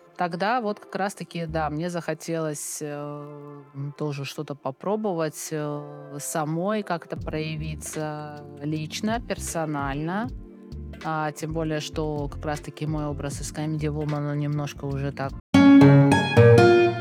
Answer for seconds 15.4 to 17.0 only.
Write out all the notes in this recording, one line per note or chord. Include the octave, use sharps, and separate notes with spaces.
C#4
C#3
G#5
A#2
F4